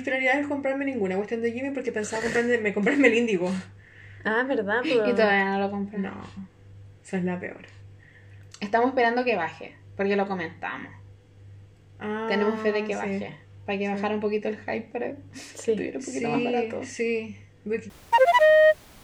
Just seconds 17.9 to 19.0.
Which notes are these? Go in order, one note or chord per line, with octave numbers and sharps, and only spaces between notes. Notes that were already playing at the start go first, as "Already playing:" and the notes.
A#5
C5
F5
B5
D#5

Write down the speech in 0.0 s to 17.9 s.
prioridades comprarme ninguna cuestión de Jimmy porque pensaba comprarme, me comprarme el índigo. Ah, ¿verdad? Pero... Y todavía no lo compré. No. Esa es la peor. Estamos esperando que baje. Porque lo comentamos. Ah, Tenemos fe de que sí. baje. Para que bajara un poquito el hype para que Sí. estuviera un poquito Sí, más barato. sí. Porque